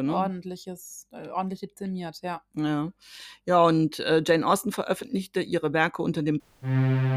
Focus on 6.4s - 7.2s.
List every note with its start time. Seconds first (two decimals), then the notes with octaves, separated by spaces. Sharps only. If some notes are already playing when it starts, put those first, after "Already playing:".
6.61 C3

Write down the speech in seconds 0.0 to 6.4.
ne? ordentliches, äh, ordentlich dezimiert, ja. Ja, ja und äh, Jane Austen veröffentlichte ihre Werke unter dem